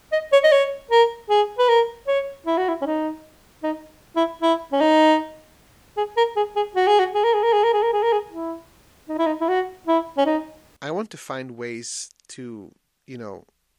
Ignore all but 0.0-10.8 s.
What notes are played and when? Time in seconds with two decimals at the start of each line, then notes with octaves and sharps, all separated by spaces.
0.12 D#5
0.33 C#5
0.44 D#5
0.52 C#5
0.91 A#4
1.30 G#4
1.58 B4
1.69 A#4
2.08 C#5
2.46 E4
2.57 F#4
2.69 E4
2.82 C#4
2.86 D#4
3.63 D#4
4.16 E4
4.42 E4
4.72 C#4
4.81 D#4
5.97 G#4
6.17 A#4
6.36 G#4
6.56 G#4
6.75 F#4
6.87 G#4
6.99 F#4
7.15 G#4
7.24 A#4
7.34 G#4
7.43 A#4
7.53 G#4
7.64 A#4
7.73 G#4
7.83 A#4
7.93 G#4
8.03 A#4
8.12 G#4
8.31 E4
9.09 D#4
9.18 E4
9.26 D#4
9.41 E4
9.48 F#4
9.87 E4
10.18 C#4
10.26 D#4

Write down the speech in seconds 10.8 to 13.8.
I want to find ways to you know